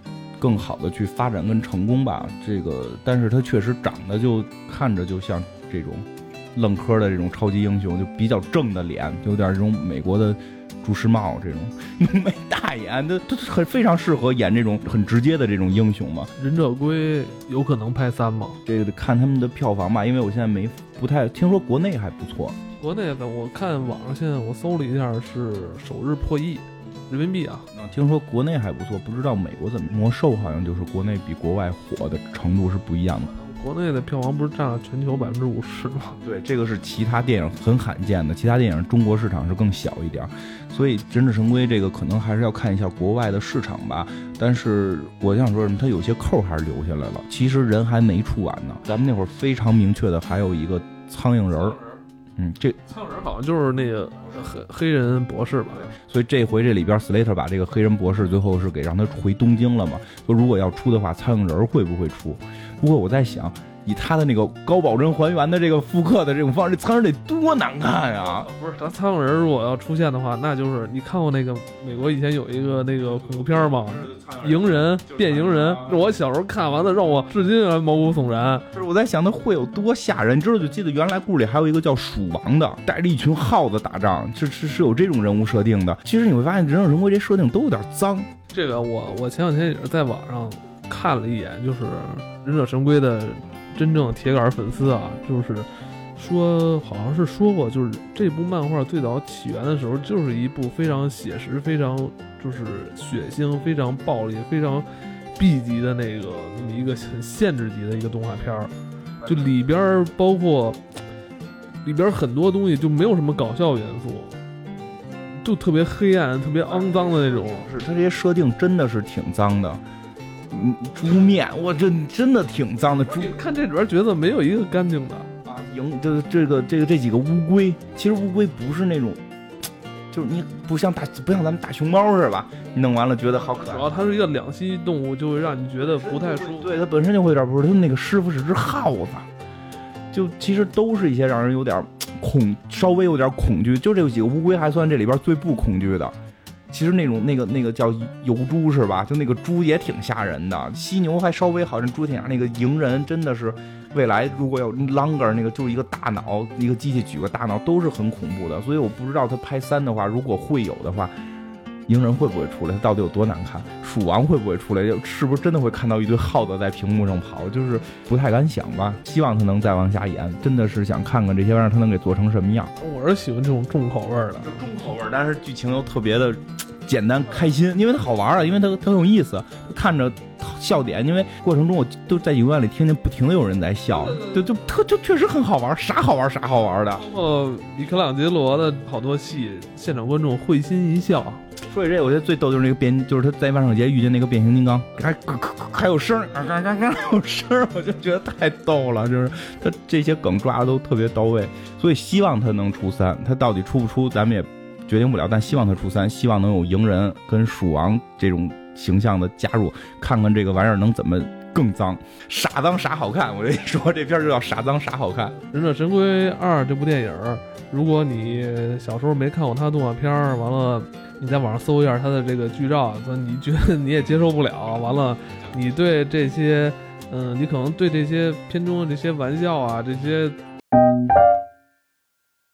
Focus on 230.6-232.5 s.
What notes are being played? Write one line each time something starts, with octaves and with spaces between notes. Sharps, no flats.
B2 D#5 G5
G5
D5 F5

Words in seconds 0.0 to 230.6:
更好的去发展跟成功吧。这个，但是他确实长得就看着就像这种愣科的这种超级英雄，就比较正的脸，有点这种美国的朱时茂这种浓眉大眼，他他很非常适合演这种很直接的这种英雄嘛。忍者龟有可能拍三吗？这个得看他们的票房吧，因为我现在没不太听说国内还不错。国内的我看网上现在我搜了一下，是首日破亿人民币啊。啊，听说国内还不错，不知道美国怎么。魔兽好像就是国内比国外火的程度是不一样的。国内的票房不是占了全球百分之五十吗？对，这个是其他电影很罕见的，其他电影中国市场是更小一点儿，所以《忍者神龟》这个可能还是要看一下国外的市场吧。但是我想说什么，它有些扣儿还是留下来了，其实人还没出完呢。咱们那会儿非常明确的还有一个苍蝇人儿，嗯，这苍蝇人好像就是那个黑黑人博士吧？所以这回这里边 Slater 把这个黑人博士最后是给让他回东京了嘛？说如果要出的话，苍蝇人儿会不会出？不过我在想，以他的那个高保真还原的这个复刻的这种方式，这苍蝇得多难看呀！不是，咱苍蝇人如果要出现的话，那就是你看过那个美国以前有一个那个恐怖片吗？蝇人变蝇人，是我小时候看完了，让我至今还毛骨悚然。就是我在想，他会有多吓人？你知道，就记得原来故事里还有一个叫鼠王的，带着一群耗子打仗，是是是有这种人物设定的。其实你会发现，忍者神龟这设定都有点脏。这个我我前两天也是在网上看了一眼，就是《忍者神龟》的真正铁杆粉丝啊，就是说好像是说过，就是这部漫画最早起源的时候，就是一部非常写实、非常就是血腥、非常暴力、非常 B 级的那个 那么一个很限制级的一个动画片儿，就里边儿包括里边儿很多东西就没有什么搞笑元素。就特别黑暗、特别肮脏的那种，是它这些设定真的是挺脏的。嗯，猪面，我这真的挺脏的。猪看这里边角色没有一个干净的，啊，赢就是这个这个这几个乌龟，其实乌龟不是那种，就是你不像大不像咱们大熊猫是吧？你弄完了觉得好可爱。主要它是一个两栖动物，就会让你觉得不太舒服。对，它本身就会有点不是，他们那个师傅是只耗子，就其实都是一些让人有点恐，稍微有点恐惧。就这几个乌龟还算这里边最不恐惧的。其实那种那个那个叫油猪是吧？就那个猪也挺吓人的。犀牛还稍微好，像猪挺那个蝇人真的是，未来如果有 longer 那个就是一个大脑，一个机器举个大脑都是很恐怖的。所以我不知道他拍三的话，如果会有的话，鹰人会不会出来？它到底有多难看？鼠王会不会出来？是不是真的会看到一堆耗子在屏幕上跑？就是不太敢想吧。希望他能再往下演，真的是想看看这些玩意儿他能给做成什么样。我是喜欢这种重口味儿的。重口味儿，但是剧情又特别的简单开心，因为它好玩啊，因为它它很有意思，看着笑点。因为过程中我都在影院里听见不停的有人在笑，就就特就确实很好玩，啥好玩啥好玩的。包括米开朗基罗的好多戏，现场观众会心一笑。说起这，我觉得最逗就是那个变，就是他在万圣节遇见那个变形金刚，还还有声儿，嘎嘎嘎有声，我就觉得太逗了。就是他这些梗抓的都特别到位，所以希望他能出三。他到底出不出，咱们也决定不了，但希望他出三，希望能有赢人跟鼠王这种形象的加入，看看这个玩意儿能怎么更脏，傻脏傻好看。我跟你说，这片儿就叫傻脏傻好看。《忍者神龟二》这部电影，如果你小时候没看过它的动画片儿，完了你在网上搜一下它的这个剧照，那你觉得你也接受不了，完了你对这些，嗯，你可能对这些片中的这些玩笑啊，这些